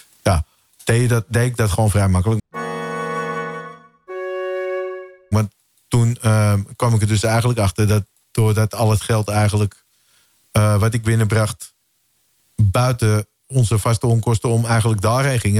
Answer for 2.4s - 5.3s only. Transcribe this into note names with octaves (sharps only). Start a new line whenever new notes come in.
F#2 E3 A#3 B3 F#4 C#6
F#4 C#5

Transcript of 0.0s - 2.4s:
ja, deed, dat, deed ik dat gewoon vrij makkelijk.